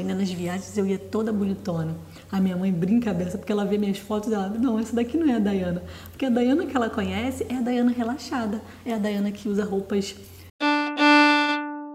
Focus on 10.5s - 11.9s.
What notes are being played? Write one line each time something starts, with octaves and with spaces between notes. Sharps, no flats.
D4
D4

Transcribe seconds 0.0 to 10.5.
Né? Nas viagens eu ia toda bonitona. A minha mãe brinca a beça porque ela vê minhas fotos e ela, não, essa daqui não é a Dayana. Porque a Dayana que ela conhece é a Dayana relaxada. É a Dayana que usa roupas